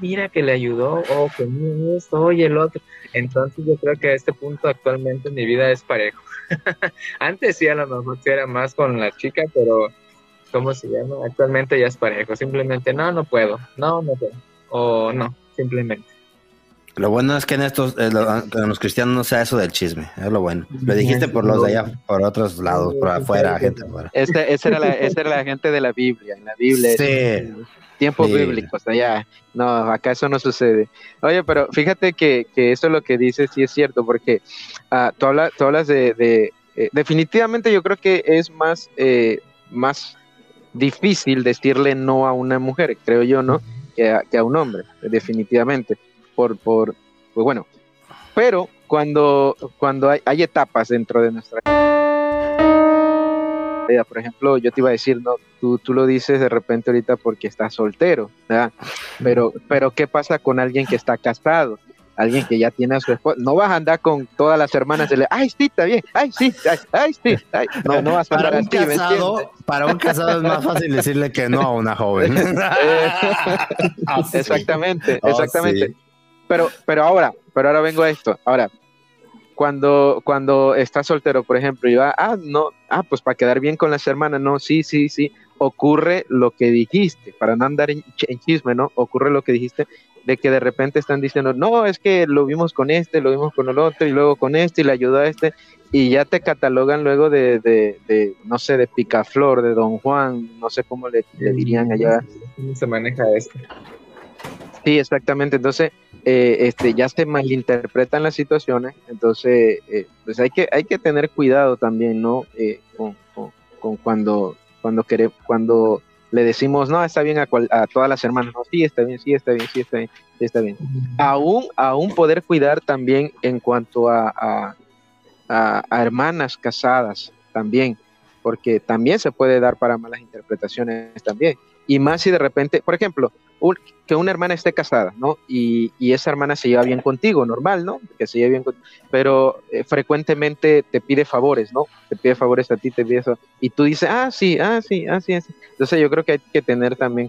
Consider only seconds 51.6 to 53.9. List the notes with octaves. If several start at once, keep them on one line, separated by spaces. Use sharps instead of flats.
D4
D#4